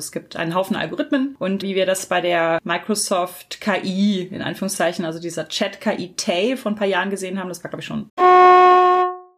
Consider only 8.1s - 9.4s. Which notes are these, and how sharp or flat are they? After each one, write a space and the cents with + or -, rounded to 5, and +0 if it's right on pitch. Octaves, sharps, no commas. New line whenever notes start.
F#4 -30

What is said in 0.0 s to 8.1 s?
Es gibt einen Haufen Algorithmen und wie wir das bei der Microsoft KI, in Anführungszeichen, also dieser Chat-KI Tay von ein paar Jahren gesehen haben, das war glaube ich schon